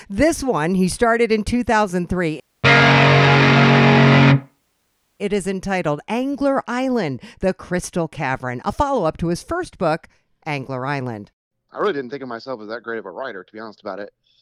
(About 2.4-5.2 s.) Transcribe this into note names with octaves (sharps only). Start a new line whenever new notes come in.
C#3 A#3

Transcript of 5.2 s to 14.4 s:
It is entitled Angler Island The Crystal Cavern, a follow up to his first book, Angler Island. I really didn't think of myself as that great of a writer, to be honest about it,